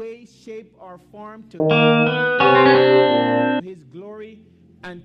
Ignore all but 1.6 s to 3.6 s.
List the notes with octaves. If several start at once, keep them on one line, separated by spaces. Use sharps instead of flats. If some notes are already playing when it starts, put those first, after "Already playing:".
Already playing: D#3
A#3
B3
C3 B3 C#4
C4
C#4
C4 D4
A#2